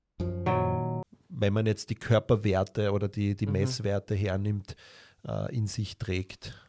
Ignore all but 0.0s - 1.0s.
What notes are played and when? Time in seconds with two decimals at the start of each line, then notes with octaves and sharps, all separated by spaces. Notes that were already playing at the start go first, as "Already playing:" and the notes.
0.20 F#2 F3
0.46 A#2 D#3 F#3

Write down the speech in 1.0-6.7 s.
wenn man jetzt die Körperwerte oder die, die mhm. Messwerte hernimmt, äh, in sich trägt.